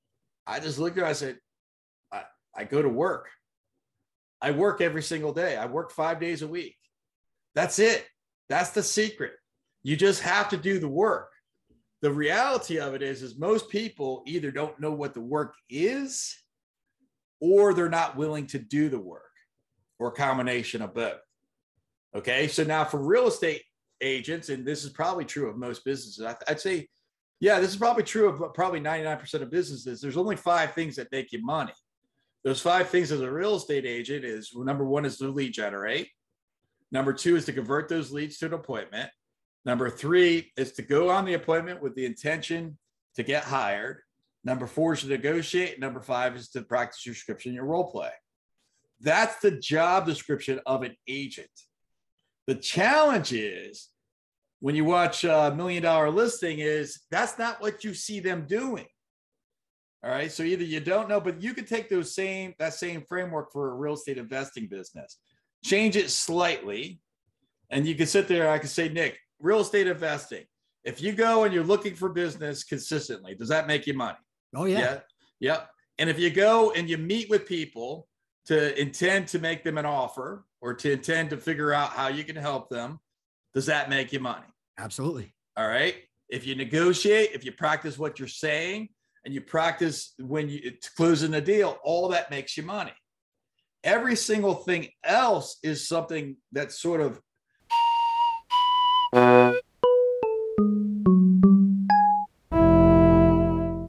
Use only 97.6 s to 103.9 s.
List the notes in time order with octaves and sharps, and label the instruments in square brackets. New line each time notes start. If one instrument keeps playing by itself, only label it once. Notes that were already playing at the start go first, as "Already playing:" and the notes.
[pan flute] A#5
B5
[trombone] B2 [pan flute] B4
[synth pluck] B4
A4
G#3
F#3
G3
G#5
[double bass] F1 E4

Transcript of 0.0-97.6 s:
I just looked at him. I said, I, "I go to work. I work every single day. I work five days a week. That's it. That's the secret. You just have to do the work. The reality of it is, is most people either don't know what the work is or they're not willing to do the work or combination of both. Okay. So now for real estate agents, and this is probably true of most businesses, I'd say, yeah, this is probably true of probably 99% of businesses. There's only five things that make you money. Those five things as a real estate agent is well, number one is to lead generate. Number two is to convert those leads to an appointment. Number three is to go on the appointment with the intention to get hired. Number four is to negotiate. Number five is to practice your scripture and your role play. That's the job description of an agent. The challenge is when you watch a million dollar listing is that's not what you see them doing. All right. So either you don't know, but you could take those same that same framework for a real estate investing business, change it slightly, and you can sit there. I can say, Nick, real estate investing. If you go and you're looking for business consistently, does that make you money? Oh yeah. Yeah. Yep. And if you go and you meet with people to intend to make them an offer or to intend to figure out how you can help them, does that make you money? Absolutely. All right. If you negotiate, if you practice what you're saying, and you practice when you closing the deal, all that makes you money. Every single thing else is something that sort of